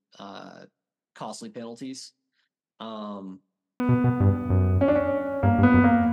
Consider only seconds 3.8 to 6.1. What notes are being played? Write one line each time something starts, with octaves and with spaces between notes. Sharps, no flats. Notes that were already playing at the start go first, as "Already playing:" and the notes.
Already playing: B3
B2
B2
G2
F#2
C#4
D4
C#4
G2 A#3
G2
B3
F#2
A#3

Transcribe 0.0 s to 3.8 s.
uh, costly penalties. Um,